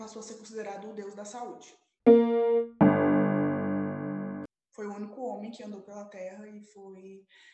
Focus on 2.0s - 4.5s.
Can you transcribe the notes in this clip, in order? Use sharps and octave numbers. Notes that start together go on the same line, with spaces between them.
A#3
G1